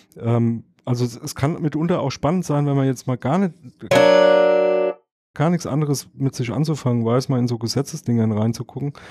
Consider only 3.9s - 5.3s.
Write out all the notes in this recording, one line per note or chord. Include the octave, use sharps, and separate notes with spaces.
F#3 A#3 D4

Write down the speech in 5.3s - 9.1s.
gar nichts anderes mit sich anzufangen weiß, mal in so Gesetzesdingern reinzugucken,